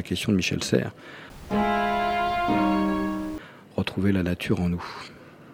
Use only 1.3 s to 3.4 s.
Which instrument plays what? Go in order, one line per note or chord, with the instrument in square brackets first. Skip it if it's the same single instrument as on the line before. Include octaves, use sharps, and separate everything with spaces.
[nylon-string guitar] G#3 [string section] E4 [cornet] F4
[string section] G3 C#5 [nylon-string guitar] D#4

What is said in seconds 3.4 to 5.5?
retrouver la nature en nous.